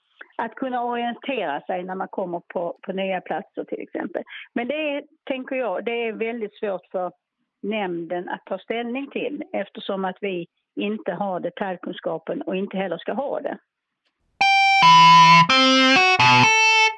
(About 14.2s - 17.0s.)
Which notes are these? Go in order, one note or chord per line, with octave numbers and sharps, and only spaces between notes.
G5
E3
C4
F#4
B2
A4